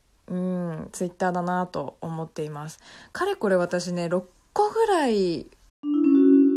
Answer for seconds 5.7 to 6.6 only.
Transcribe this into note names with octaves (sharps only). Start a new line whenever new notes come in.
D4
E4
C#4
F#4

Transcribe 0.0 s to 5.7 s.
うん、ツイッターだなと思っています。かれこれ私ね、個ぐらい、